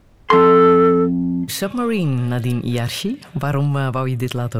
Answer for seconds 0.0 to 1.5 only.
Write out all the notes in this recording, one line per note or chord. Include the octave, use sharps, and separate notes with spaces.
F2 A4 C6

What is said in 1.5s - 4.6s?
Submarine, Nadine Iarchi. Waarom uh, wou je dit laten